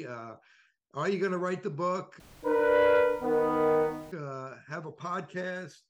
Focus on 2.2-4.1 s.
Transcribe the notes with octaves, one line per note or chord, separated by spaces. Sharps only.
D4 A#4 B4
D#3 B3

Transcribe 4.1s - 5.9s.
Uh, have a podcast?